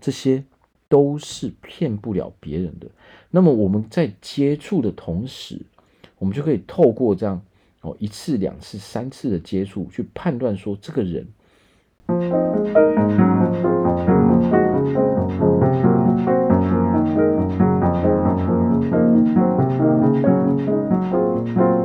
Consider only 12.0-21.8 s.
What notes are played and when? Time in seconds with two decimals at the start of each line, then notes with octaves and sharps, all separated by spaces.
12.09 F3
12.31 C4 D#4
12.53 G#3
12.75 D#4 A#4 D#5
12.97 G#2
13.18 F#3 C#4
13.40 F3
13.63 C4 F4 G#4 C5
13.85 F2
14.07 C#3 F#3 A#3
14.29 F3
14.51 G#3 D#4 F#4
14.73 C#3
14.95 G#3 C4
15.17 F#2
15.39 C#3 F3 G#3
15.61 C3
15.83 F#3 A#3 F4
16.05 F#3
16.27 C4 F#4 C5
16.50 F#2
16.71 F3 A#3
16.94 D#3
17.15 G#3 D#4 A#4
17.38 F#2
17.60 C#3 F#3
17.82 F2
18.03 D#3 G#3 C4
18.25 F#2
18.47 F3 A#3
18.70 C#3
18.91 F3 A#3 D#4
19.14 D#3
19.36 F#3 C4
19.58 C3
19.79 D#3 A#3 D#4
20.01 C#3
20.24 F#3 C#4 G#4 C#5
20.45 C#3
20.67 G#3 D#4
20.90 F#3
21.11 C4 F4 G#4
21.34 A#2
21.56 F#3 C4 F4